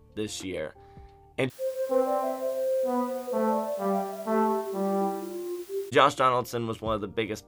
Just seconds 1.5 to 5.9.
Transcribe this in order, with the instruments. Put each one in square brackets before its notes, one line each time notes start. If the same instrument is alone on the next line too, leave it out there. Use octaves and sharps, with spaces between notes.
[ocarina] C5
C5
[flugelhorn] C4 [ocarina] B4
[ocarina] D5
E5
C5
[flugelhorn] B3
[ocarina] B4
[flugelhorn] A3 [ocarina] C5
[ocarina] D5
D5
[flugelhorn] G3 [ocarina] F5
[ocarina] E5
E5
[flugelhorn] A3 [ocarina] G4
[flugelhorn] G3 [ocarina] F4
[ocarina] E4
F4
G4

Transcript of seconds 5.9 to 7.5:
Josh Donaldson was one of the biggest